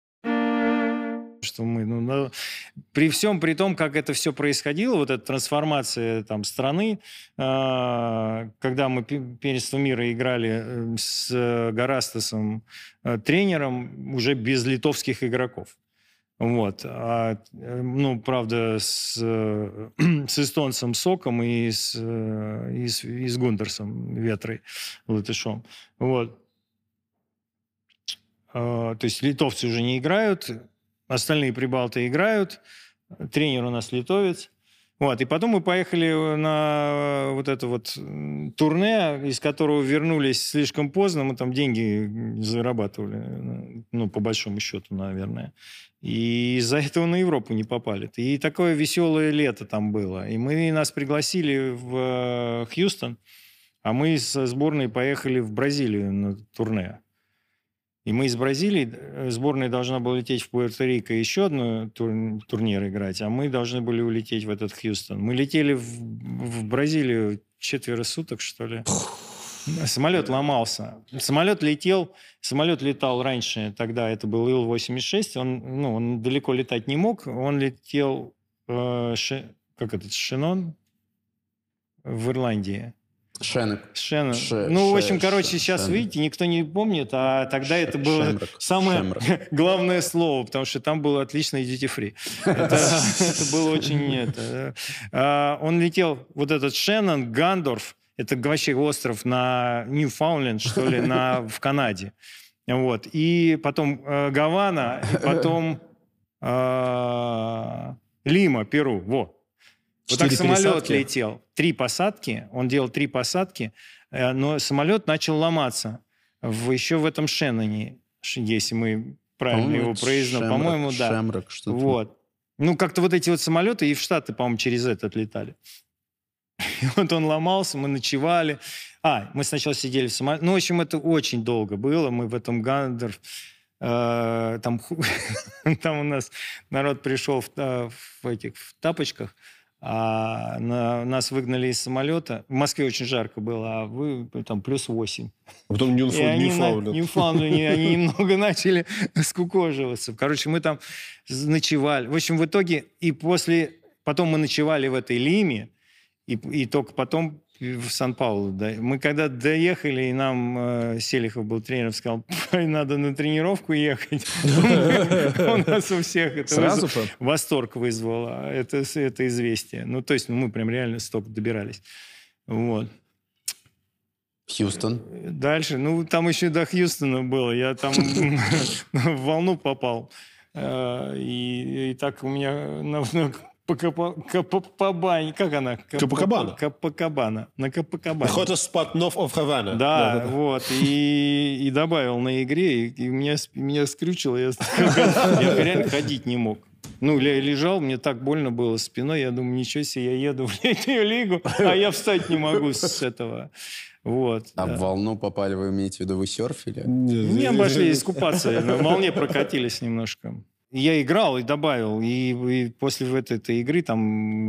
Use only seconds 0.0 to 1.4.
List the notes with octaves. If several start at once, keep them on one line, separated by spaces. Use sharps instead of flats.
A#3 D4